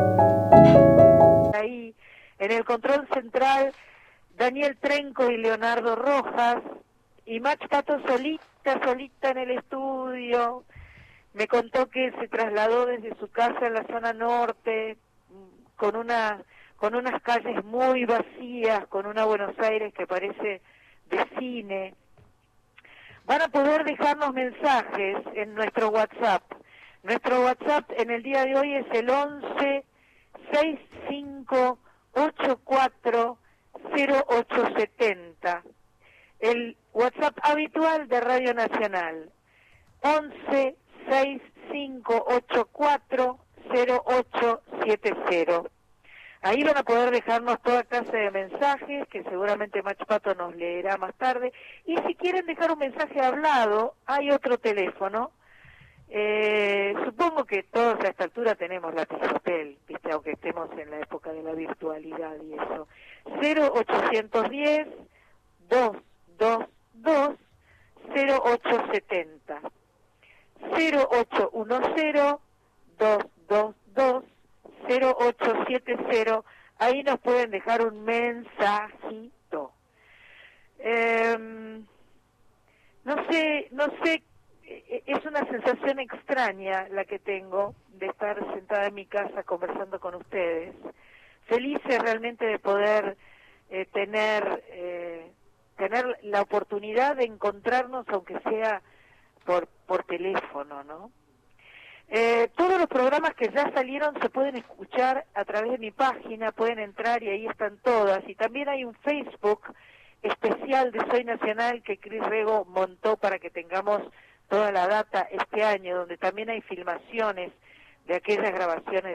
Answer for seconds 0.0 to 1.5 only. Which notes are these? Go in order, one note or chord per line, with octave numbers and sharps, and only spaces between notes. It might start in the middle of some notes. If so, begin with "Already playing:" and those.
Already playing: G#2 F#3 C#5 D5 F#5
E5 G#5
E2 C#3 E3 G#3 E5 G#5
C#5 E5
C#5 E5
E5 G#5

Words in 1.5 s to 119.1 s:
ahí. En el control central, Daniel Trenco y Leonardo Rojas. Y Mach Pato solita, solita en el estudio. Me contó que se trasladó desde su casa en la zona norte, mm, con una con unas calles muy vacías, con una Buenos Aires que parece de cine. Van a poder dejarnos mensajes en nuestro WhatsApp. Nuestro WhatsApp en el día de hoy es el 11 65 84 0870. El WhatsApp habitual de Radio Nacional. 11 6584 0870. Ahí van a poder dejarnos toda clase de mensajes que seguramente Mach Pato nos leerá más tarde. Y si quieren dejar un mensaje hablado, hay otro teléfono. Eh, supongo que todos a esta altura tenemos y papel, ¿viste? aunque estemos en la época de la virtualidad y eso. 0810 222 0870. 0810 222 0870. Ahí nos pueden dejar un mensajito. Em, no sé, no sé, e-, es una sensación extraña la que tengo de estar sentada en mi casa conversando con ustedes. Felices realmente de poder eh, tener eh, tener la oportunidad de encontrarnos aunque sea por por teléfono, ¿no? Eh, todos los programas que ya salieron se pueden escuchar a través de mi página, pueden entrar y ahí están todas. Y también hay un Facebook especial de Soy Nacional que Cris Rego montó para que tengamos toda la data este año, donde también hay filmaciones de aquellas grabaciones